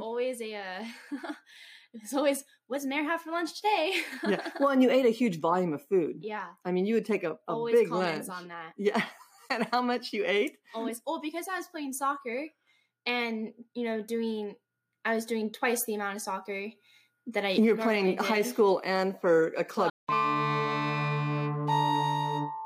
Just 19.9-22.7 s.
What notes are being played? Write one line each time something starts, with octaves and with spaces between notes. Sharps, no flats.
D3 A3 C6 D6
A5 A#5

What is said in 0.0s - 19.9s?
always a uh, it's always what's Mayor have for lunch today? yeah. Well, and you ate a huge volume of food. Yeah. I mean, you would take a, a always big comments lunch. on that. Yeah. and how much you ate? Always. Well, because I was playing soccer, and you know, doing I was doing twice the amount of soccer that I. You're playing did. high school and for a club,